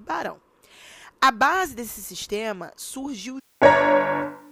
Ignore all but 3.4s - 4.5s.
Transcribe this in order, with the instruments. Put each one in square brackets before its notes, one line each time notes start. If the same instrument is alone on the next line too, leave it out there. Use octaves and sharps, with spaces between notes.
[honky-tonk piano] G1 C#5 D5 A#5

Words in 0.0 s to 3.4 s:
barão. A base desse sistema surgiu